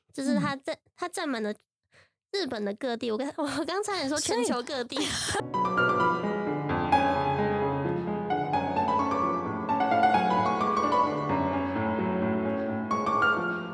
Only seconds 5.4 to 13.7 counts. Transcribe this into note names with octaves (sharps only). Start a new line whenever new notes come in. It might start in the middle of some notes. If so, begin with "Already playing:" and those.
Already playing: B2 D3 C#4
F#3 B5
D6
B2 F6
D6
F3 B5
G#3
D3
F2
C#4 G#5
C#3
G#3
C#3
F3
G#3
D3 F#5
F#2 G#5
A3 A5
B5
C#4 C#6
D6
F3
A2
C#4 A5
F#5
A2 F5
F#5
F#3 G#5
B5
A2
C#6
G#3 D6
C#6
D4
B5
D3
F#2
C#4
A2
F#3
A2
C#4
A2
G#3 C#6
D6
A2
F6
F3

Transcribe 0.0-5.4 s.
就是它占、它占满了日本的各地，我刚 我刚才也说全球各地，